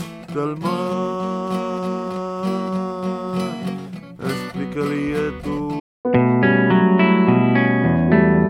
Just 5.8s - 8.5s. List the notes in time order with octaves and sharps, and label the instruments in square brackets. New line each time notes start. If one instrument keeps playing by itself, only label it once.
[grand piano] B3
[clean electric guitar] B2 [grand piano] A3
[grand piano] G3 [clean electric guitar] C#4
[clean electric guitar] F#3 [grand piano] A3
[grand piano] A3 [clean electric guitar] E4
[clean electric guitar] B2
C#4
E2
[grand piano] F#3
[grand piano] G3 [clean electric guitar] A3